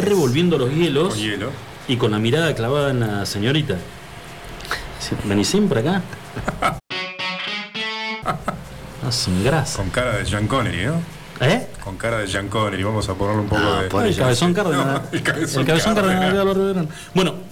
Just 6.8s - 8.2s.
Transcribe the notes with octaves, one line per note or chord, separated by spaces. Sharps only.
F#3
F#3
G#3
A3